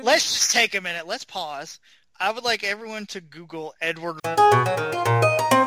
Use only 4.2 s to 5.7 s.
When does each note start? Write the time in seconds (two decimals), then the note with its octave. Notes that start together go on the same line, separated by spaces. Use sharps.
4.24 E3
4.38 G#4
4.52 B2
4.66 F#3
4.77 D#3
4.92 F4
5.06 A#2
5.22 D#5
5.39 A#5
5.51 C4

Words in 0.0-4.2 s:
let's just take a minute. Let's pause. I would like everyone to Google Edward